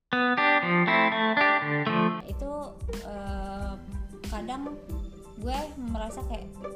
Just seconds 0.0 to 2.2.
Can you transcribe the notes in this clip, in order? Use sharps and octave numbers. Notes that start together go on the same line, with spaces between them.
B3
D4 G4
F3
A3 C4 E4
A3
D4 G4
D3
F3 A3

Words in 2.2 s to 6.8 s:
Itu eh, kadang gue merasa kayak